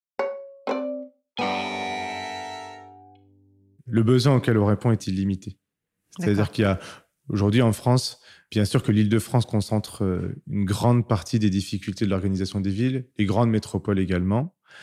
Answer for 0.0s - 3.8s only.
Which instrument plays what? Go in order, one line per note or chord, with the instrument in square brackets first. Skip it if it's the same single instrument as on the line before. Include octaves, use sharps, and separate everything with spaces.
[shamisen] C#5
C4 C5 D5
[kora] G2 G3 B3 [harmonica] A4 A#4 E5 [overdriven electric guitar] F#5 G#5